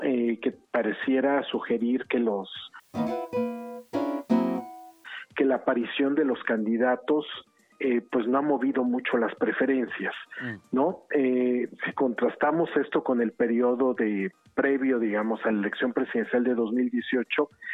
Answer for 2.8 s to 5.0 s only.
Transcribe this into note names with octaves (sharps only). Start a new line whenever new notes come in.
D#3 E3 A#3 B3 D#4
E4 F4 B4 F#5
A#3 B4
C#4 D4 E4 F4 G#4 A#4
F#3 A#3 C4 E4 F#4 G#4
F#5